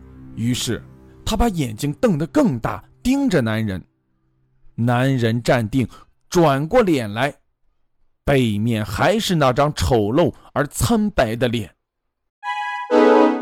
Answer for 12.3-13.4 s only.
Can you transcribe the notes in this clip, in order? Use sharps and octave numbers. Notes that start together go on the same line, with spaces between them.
G#5 B5
B3 C#4 D#4 G#4 A4 B4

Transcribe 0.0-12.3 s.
于是他把眼睛瞪得更大，盯着男人。男人站定，转过脸来，背面还是那张丑陋而苍白的脸。